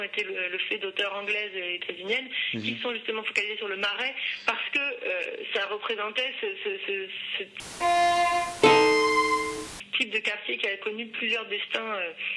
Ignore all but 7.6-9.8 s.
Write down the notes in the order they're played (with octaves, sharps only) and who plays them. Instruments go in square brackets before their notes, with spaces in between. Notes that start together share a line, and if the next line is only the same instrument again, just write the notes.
[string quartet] F4
[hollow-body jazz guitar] D#4 A4 [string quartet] C6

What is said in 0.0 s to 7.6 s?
été le, fait d'auteurs anglaises et états-uniennes mhm. qui sont justement focalisés sur le marais parce que ça représentait ce